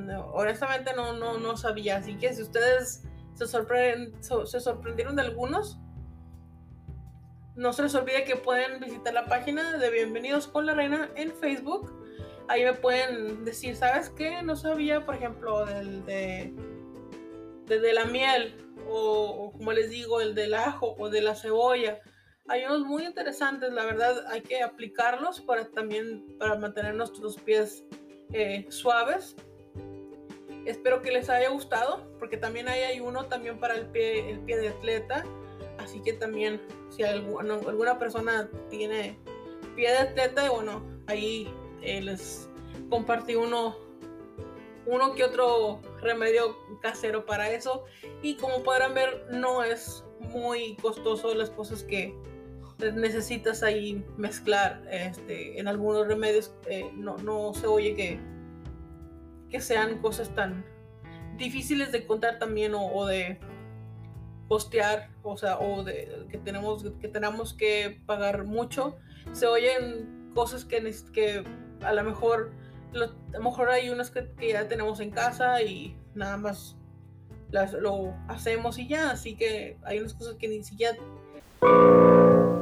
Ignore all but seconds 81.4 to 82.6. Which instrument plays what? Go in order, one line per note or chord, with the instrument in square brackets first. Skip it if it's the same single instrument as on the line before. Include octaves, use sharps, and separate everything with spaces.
[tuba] A#1 [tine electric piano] B4 C#6 D6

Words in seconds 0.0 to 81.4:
honestamente no, no, no sabía. Así que si ustedes se, se sorprendieron de algunos, no se les olvide que pueden visitar la página de Bienvenidos con la Reina en Facebook ahí me pueden decir, ¿sabes qué? No sabía, por ejemplo, del de, de, la miel, o, como les digo, el del ajo o de la cebolla. Hay unos muy interesantes, la verdad, hay que aplicarlos para también para mantener nuestros pies eh, suaves. Espero que les haya gustado, porque también ahí hay uno también para el pie, el pie de atleta. Así que también, si alguna, persona tiene pie de atleta, bueno, ahí eh, les compartí uno, uno que otro remedio casero para eso. Y como podrán ver, no es muy costoso las cosas que necesitas ahí mezclar este, en algunos remedios. Eh, no, no se oye que, que sean cosas tan difíciles de contar también o, de postear, o sea, o de que tenemos que tenemos que pagar mucho. Se oyen cosas que, que a lo mejor, a lo mejor hay unas que, ya tenemos en casa y nada más las, lo hacemos y ya, así que hay unas cosas que ni siquiera,